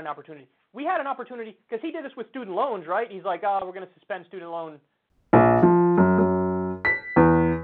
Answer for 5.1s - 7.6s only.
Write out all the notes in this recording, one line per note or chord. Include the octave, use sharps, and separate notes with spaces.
A#1
F3
F#2
F#2
B6
E2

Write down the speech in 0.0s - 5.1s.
an opportunity. We had an opportunity because he did this with student loans, right? He's like, oh, we're going to suspend student loan